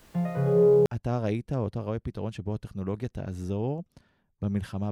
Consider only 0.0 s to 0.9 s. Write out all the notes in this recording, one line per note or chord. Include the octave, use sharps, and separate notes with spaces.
F3 F5
D#5
C#3 B4
G#4
F3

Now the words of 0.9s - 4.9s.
אתה ראית או אתה רואה פתרון שבו הטכנולוגיה תעזור במלחמה